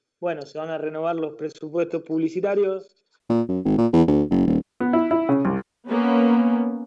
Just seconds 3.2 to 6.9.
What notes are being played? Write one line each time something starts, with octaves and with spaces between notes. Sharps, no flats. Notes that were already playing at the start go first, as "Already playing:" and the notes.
A#2
F#2
G#1
A#2
E2
D2
F#1
D#1
B3
E4
E4
C#3
C2
A#3 B3 C#4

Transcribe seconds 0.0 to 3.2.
bueno, se van a renovar los presupuestos publicitarios